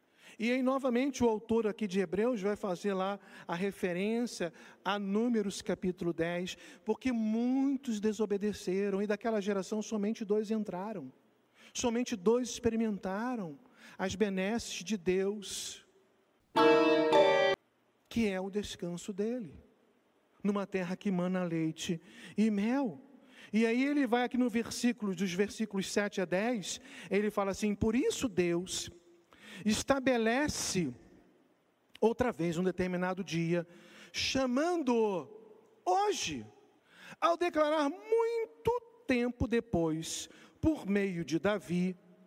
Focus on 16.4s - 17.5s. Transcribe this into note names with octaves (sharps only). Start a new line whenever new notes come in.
D#4 E4 A#4 A5 C#6 E6
G4 C#5 D5 A5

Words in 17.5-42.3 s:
que é o descanso dele, numa terra que mana leite e mel. E aí ele vai aqui no versículo, dos versículos 7 a 10, ele fala assim: Por isso Deus estabelece outra vez um determinado dia, chamando hoje, ao declarar muito tempo depois por meio de Davi,